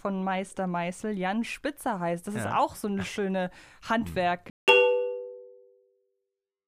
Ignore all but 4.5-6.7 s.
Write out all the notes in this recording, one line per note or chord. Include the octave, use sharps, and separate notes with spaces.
G4 B4 A5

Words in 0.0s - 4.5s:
von Meister Meißel Jan Spitzer heißt. Das ist Ja. auch so eine schöne Handwerk,